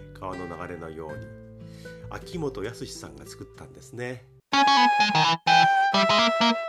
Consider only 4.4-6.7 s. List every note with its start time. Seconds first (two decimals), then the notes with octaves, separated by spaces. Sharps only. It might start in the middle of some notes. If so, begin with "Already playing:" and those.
4.53 C#4 G#5
4.67 C#4
4.77 B3
5.00 G#3
5.15 D#3
5.24 E3
5.47 E3 G5
5.94 G3 E5
6.10 G#3
6.18 A#3
6.41 A#3